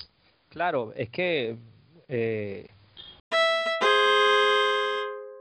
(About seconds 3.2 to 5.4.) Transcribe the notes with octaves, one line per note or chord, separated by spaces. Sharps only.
E5
G#4 C5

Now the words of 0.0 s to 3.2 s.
Claro, es que, eh,